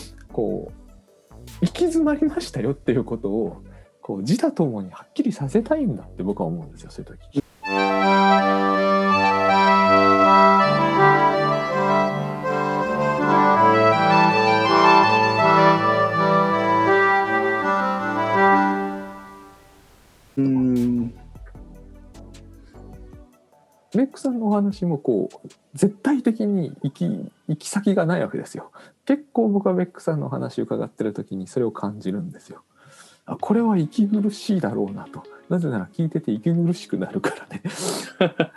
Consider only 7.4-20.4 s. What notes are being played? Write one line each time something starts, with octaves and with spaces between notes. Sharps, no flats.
G2 A5
G5
E5
G3 G5
E5
G2 D5
G3
G2 A5
G5
E5
G3 G5
E5
G2
G3
D2 D5
E4
D3 G3 G4
E4
D2 D5
E5
D3 G3 C5
E5
D2
D3 G3 C5
D2 C5
C5
D3 G3 D4
E4
D4
A2 E4
E5
E3 G3 G5
A5
A2 A5
G5
E3 G3 C6
A5
A2 A5
A5
E3 G3 E5
D5
A2
E3 G3
A2 E4
G3 G4
A2 G4
G4
G3 D4
C4
A2 D4
E4
G3 G4
D4